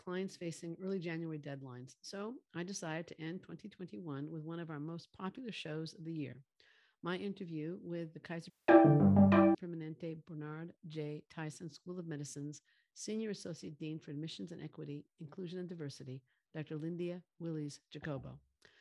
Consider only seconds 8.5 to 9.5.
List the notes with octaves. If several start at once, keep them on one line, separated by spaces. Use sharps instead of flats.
E4 D5 G5
D3
G2
G3
E4 D5 G5